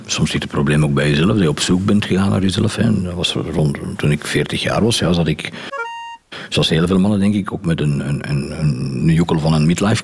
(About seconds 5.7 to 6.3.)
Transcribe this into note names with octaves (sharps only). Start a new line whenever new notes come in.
C#5
A#4
A#5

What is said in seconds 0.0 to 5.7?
Soms ligt het probleem ook bij jezelf, dat je op zoek bent gegaan naar jezelf. En dat was rond, toen ik 40 jaar was, ja, zat ik,